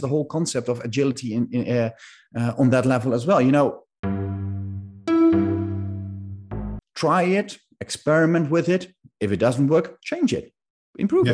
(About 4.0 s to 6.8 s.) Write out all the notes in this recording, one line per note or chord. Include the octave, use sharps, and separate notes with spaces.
G2
E4
G2
G#1